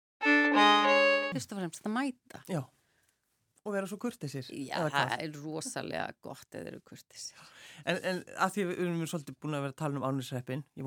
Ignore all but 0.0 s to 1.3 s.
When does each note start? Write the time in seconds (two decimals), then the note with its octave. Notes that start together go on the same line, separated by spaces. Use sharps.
0.21 D4 A4
0.54 G#3 D#5
0.86 C#5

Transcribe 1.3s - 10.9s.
fyrst og fremst að mæta. Já. Og vera svo kurtisir Já, það er rosalega gott eða eru kurtisir En, en að því við erum svolítið búin að vera að tala um ánisreppin ég